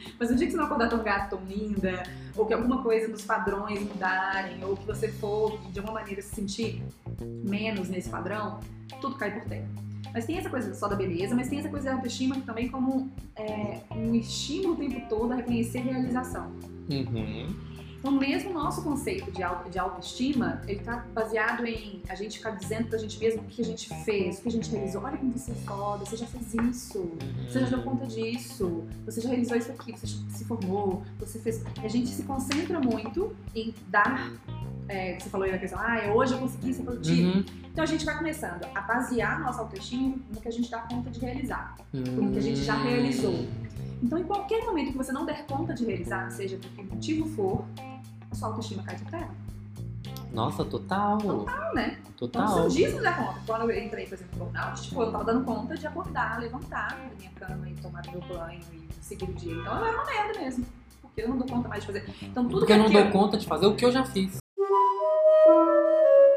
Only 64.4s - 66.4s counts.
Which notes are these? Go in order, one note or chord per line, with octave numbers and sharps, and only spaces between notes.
G4
B5
D#5
D#5
E4
D5
D#5
C#5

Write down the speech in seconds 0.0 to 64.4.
Mas no dia que você não acordar tão gata, tão linda, ou que alguma coisa nos padrões mudarem, ou que você for, de alguma maneira, se sentir menos nesse padrão, tudo cai por terra. Mas tem essa coisa só da beleza, mas tem essa coisa da autoestima que também como é, um estímulo o tempo todo a reconhecer realização. Uhum. Então, mesmo o nosso conceito de, auto, de autoestima, ele tá baseado em a gente ficar dizendo pra gente mesmo o que a gente fez, o que a gente realizou. Olha como você é foda, você já fez isso, você já deu conta disso, você já realizou isso aqui, você se formou, você fez. A gente se concentra muito em dar. É, você falou aí da questão, ah, hoje eu consegui ser produtivo. Uhum. Então a gente vai começando a basear nossa autoestima no que a gente dá conta de realizar, no que a gente já realizou. Então, em qualquer momento que você não der conta de realizar, seja por que motivo for, a sua autoestima cai por terra. Nossa, total. Total, né? Então, Total. os dias não dá conta. Quando eu entrei, por exemplo, no burnout, tipo, eu tava dando conta de acordar, levantar da minha cama e tomar meu banho e seguir o dia. Então eu era uma merda mesmo. Porque eu não dou conta mais de fazer. Então tudo Porque eu não que dou conta de fazer o que eu já fiz.